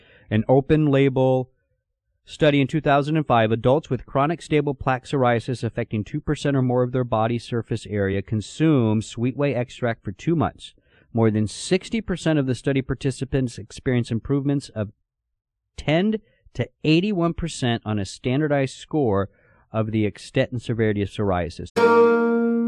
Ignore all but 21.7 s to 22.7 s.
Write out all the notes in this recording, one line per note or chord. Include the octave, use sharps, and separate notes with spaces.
A#3 D#4 A#4